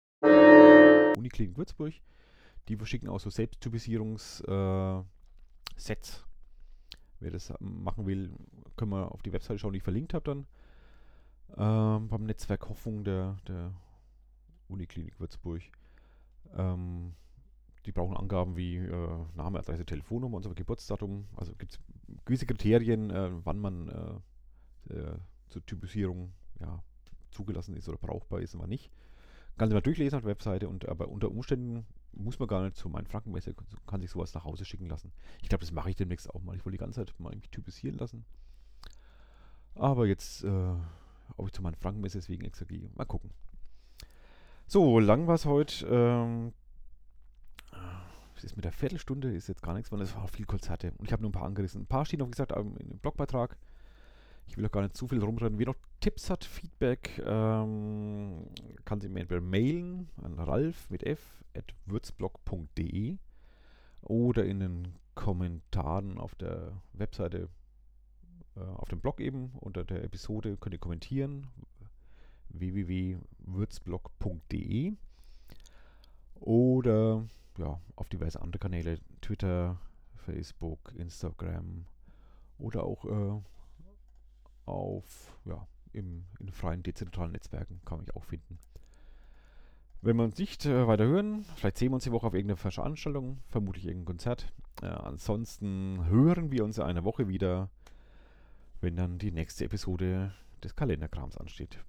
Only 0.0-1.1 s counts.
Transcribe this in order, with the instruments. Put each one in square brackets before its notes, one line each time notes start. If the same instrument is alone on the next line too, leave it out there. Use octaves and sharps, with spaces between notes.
[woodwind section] F2 D3 F#3 D#4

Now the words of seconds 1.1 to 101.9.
Uniklinik Würzburg. Die verschicken auch so Selbsttypisierungssets. Äh, Wer das machen will, können wir auf die Webseite schauen, die ich verlinkt habe dann. Ähm, beim Netzwerk Hoffnung der, der Uniklinik Würzburg. Ähm, die brauchen Angaben wie äh, Name, Adresse, Telefonnummer und so Geburtsdatum. Also gibt es gewisse Kriterien, äh, wann man äh, äh, zur Typisierung ja, zugelassen ist oder brauchbar ist und wann nicht. Kann sich mal durchlesen auf der Webseite, und, aber unter Umständen muss man gar nicht zu meinen Frankenmesse, kann sich sowas nach Hause schicken lassen. Ich glaube, das mache ich demnächst auch mal. Ich wollte die ganze Zeit mal mich typisieren lassen. Aber jetzt, äh, ob ich zu meinen Frankenmesse deswegen extra gehe, mal gucken. So, lang war es heute. Ähm, ist mit der Viertelstunde, ist jetzt gar nichts, weil es war auch viel Konzerte. Und ich habe nur ein paar angerissen. Ein paar stehen, wie gesagt, im Blogbeitrag. Ich will auch gar nicht zu viel rumrennen. Wer noch Tipps hat, Feedback, ähm, kann sie mir entweder mailen an ralf mit f at würzblog.de oder in den Kommentaren auf der Webseite, äh, auf dem Blog eben, unter der Episode könnt ihr kommentieren www.würzblog.de oder ja, auf diverse andere Kanäle, Twitter, Facebook, Instagram oder auch äh, auf, ja, im, in freien dezentralen Netzwerken kann man mich auch finden. Wenn wir uns nicht äh, weiter hören, vielleicht sehen wir uns die Woche auf irgendeiner Veranstaltung, vermutlich irgendein Konzert. Äh, ansonsten hören wir uns in einer Woche wieder, wenn dann die nächste Episode des Kalenderkrams ansteht.